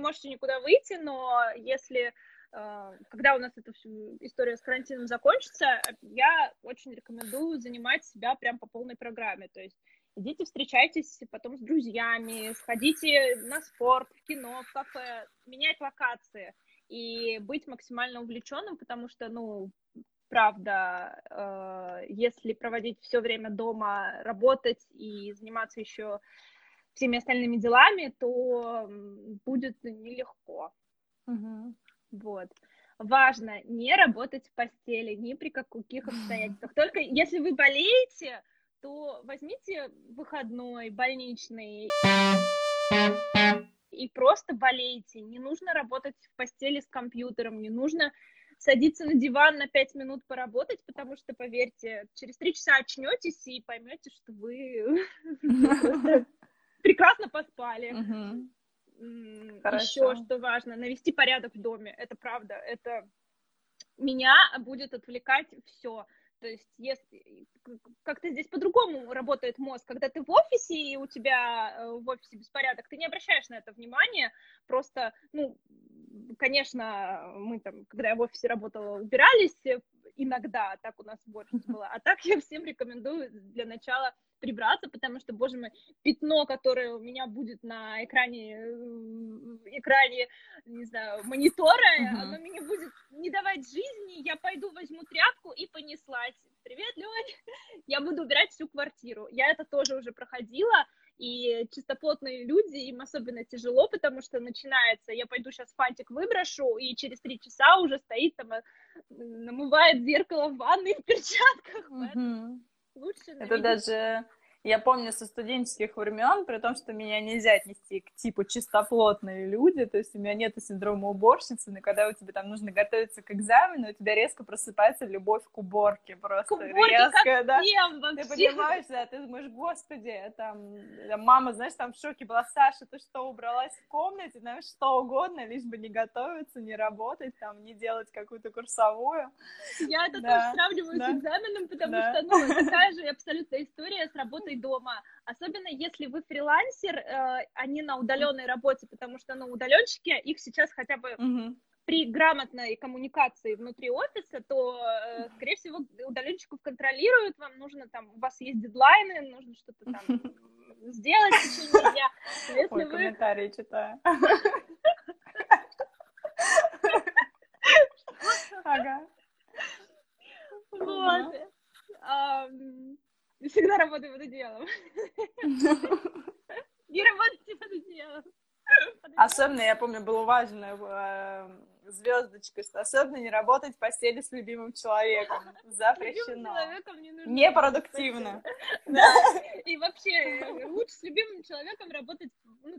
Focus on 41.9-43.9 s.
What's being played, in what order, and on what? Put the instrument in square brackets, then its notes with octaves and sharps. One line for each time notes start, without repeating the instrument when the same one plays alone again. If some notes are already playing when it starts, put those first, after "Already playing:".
Already playing: [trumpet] D5
[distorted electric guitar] G3
G#3
G#3